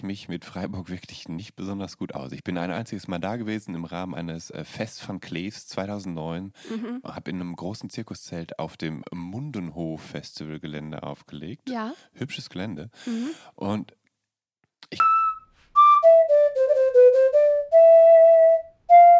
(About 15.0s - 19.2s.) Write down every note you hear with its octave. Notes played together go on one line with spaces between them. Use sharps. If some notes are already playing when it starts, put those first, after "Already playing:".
Already playing: E6
D6
E5
D5
C5
D5
C5
B4
C5
D5
E5
F5